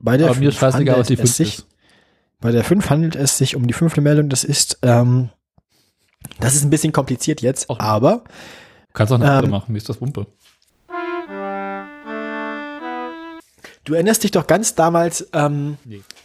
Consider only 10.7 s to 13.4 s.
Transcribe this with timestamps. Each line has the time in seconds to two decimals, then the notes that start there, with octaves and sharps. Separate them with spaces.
10.91 E4 F4
11.29 G3 D4
12.05 A3 D4
12.81 B3 E4